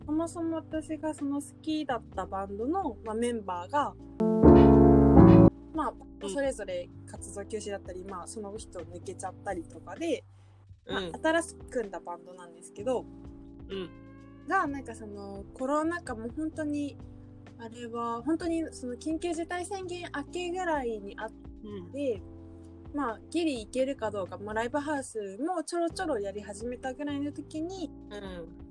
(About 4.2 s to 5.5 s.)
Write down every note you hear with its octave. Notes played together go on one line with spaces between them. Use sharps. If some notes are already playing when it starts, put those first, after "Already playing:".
Already playing: F3 A3
C#2 C#3 A3 C#4 F4
A1 A2 F#3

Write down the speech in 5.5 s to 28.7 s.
まあ、うんそれぞれ活動休止だったり、まあ、その人抜けちゃったりとかで、うんま。あ、新しく組んだバンドなんですけど、うん。が、なんかその、コロナ禍も本当に、あれは、本当にその緊急事態宣言明けぐらいにあっうん。て、まあ、ギリ行けるかどうか、まあ、ライブハウスもちょろちょろやり始めたぐらいの時に、うん。